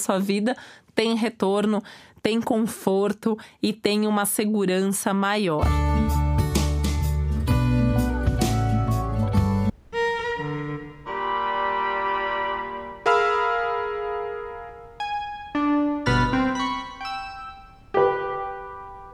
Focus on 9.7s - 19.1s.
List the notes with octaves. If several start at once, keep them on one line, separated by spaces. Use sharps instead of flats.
A#4
D3
A#2 G3 G4 B5
G#4 A#4 F5 B5 E6 F6
G#5
D4
G1 B2 B3 B5 F6 A6
C4
B5 C#6
G5 E6
G4 B4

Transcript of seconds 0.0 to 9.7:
sua vida, tem retorno, tem conforto e tem uma segurança maior.